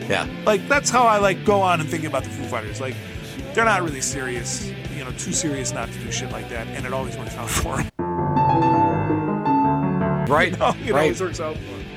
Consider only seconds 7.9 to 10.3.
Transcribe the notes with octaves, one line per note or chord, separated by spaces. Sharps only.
F2
G1
C3 A5
E3 G#5
A5
G2
G#1
D#3
G#3
C#3 A5
D2
F#3
D2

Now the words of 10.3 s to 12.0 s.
Right, you know, it right. always works out for them.